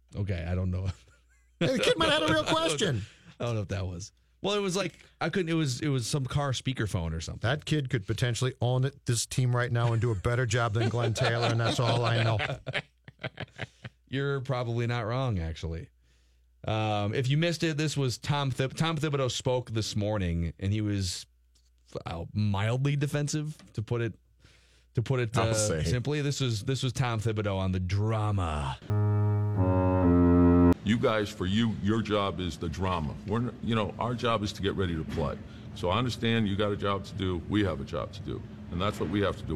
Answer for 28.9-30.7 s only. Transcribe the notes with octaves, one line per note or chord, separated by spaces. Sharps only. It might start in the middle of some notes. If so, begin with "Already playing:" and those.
Already playing: G#2
F#2
F2